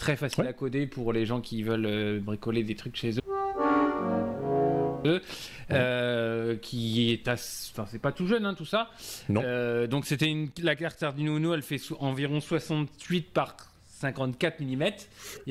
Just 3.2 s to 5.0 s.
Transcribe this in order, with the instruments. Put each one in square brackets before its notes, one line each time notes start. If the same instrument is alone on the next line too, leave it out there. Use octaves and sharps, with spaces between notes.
[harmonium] G4
C#4 D4 F#4 G#4 A#4 D5
G#2 F#3 A#3
E2 C#3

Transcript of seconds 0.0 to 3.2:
très facile à coder pour les gens qui veulent bricoler des trucs chez